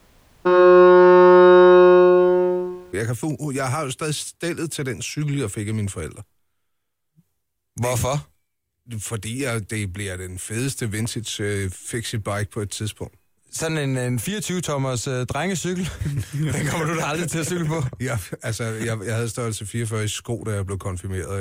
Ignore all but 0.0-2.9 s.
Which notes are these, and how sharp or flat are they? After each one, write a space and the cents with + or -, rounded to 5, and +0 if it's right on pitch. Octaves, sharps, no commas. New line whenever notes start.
F#3 -45